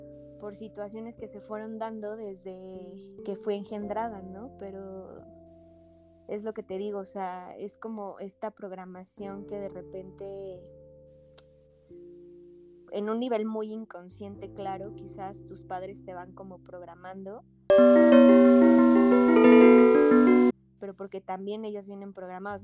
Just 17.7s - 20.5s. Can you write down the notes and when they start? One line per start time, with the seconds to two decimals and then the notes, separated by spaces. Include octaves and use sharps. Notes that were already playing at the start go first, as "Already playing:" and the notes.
Already playing: G4 D5
17.78 B3
17.96 E4
18.12 B3 C#5
18.29 G4
18.45 B3
18.62 E4
18.78 B3
18.95 G4
19.11 B3 B4
19.28 E4
19.36 A4
19.44 B3 B4
19.52 A4
19.61 F#4 B4
19.78 A4
19.95 D4
20.11 B3
20.27 F#4